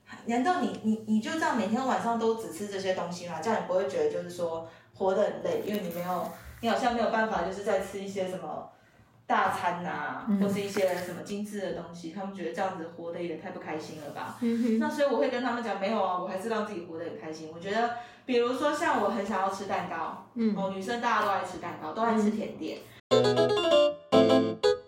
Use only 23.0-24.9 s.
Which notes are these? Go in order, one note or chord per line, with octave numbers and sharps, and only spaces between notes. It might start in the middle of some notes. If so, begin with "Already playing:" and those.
B2 A4 C5
G#4 B4
E4 G#4
G#4
F4
E4
D4 F4
A2 F3 C4 E4
C4 E4
G#4 B4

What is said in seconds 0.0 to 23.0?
难道你你你就这样每天晚上都只吃这些东西吗？这样你不会觉得就是说活得很累，因为你没有，你好像没有办法就是在吃一些什么大餐呐，或是一些什么精致的东西，他们觉得这样子活得也太不开心了吧？那所以我会跟他们讲，没有啊，我还是让自己活得很开心。我觉得，比如说像我很想要吃蛋糕，哦，女生大家都爱吃蛋糕，都爱吃甜点，